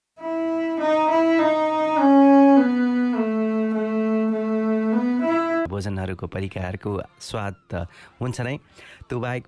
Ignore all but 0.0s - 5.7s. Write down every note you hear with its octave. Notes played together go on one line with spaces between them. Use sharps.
E4
D#4
E4
D#4
C#4
B3
A3
A3
A3
B3
E4